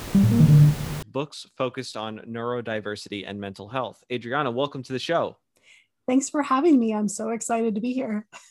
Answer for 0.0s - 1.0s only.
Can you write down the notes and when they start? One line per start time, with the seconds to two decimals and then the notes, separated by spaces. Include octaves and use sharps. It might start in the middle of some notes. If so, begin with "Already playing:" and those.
0.15 G3
0.23 A2
0.31 A#3
0.40 D#3
0.48 D3